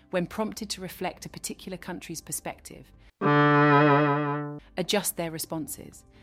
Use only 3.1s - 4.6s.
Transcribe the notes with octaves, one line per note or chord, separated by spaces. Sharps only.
D3